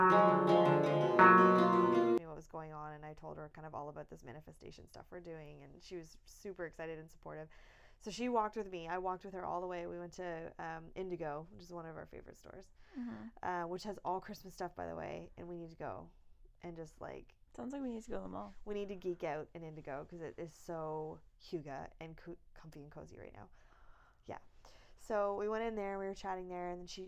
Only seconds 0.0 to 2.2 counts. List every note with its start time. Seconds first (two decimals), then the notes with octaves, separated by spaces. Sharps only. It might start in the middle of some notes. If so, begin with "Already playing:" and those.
Already playing: F#3
0.10 F3 G#3
0.28 D3
0.47 F3 G#3
0.65 D3
0.83 F3 G#3
1.01 B2
1.19 F#3 A#3 F4
1.38 B2
1.55 A#3 F4
1.73 B2
1.92 A#3 F4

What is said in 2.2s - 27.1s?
me what was going on, and I told her kind of all about this manifestation stuff we're doing, and she was super excited and supportive. So she walked with me. I walked with her all the way. We went to um, Indigo, which is one of our favorite stores, Mhm. uh, which has all Christmas stuff, by the way. And we need to go and just like Sounds like we need to go to the mall. we need to geek out in Indigo because it is so hygge and co- comfy and cozy right now. Yeah. So we went in there. We were chatting there, and then she